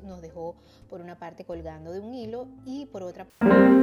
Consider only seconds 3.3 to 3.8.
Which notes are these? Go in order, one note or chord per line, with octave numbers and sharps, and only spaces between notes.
G3 A#3 C4